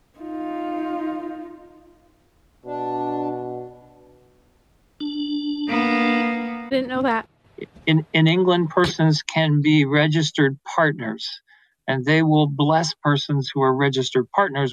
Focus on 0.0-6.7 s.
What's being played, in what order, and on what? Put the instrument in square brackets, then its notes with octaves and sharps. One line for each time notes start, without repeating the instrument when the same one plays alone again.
[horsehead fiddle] D#4 F4
[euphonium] B2 [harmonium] D4
[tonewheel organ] D4
[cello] A#3 B3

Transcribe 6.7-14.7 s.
didn't know that. In in England, persons can be registered partners, and they will bless persons who are registered partners,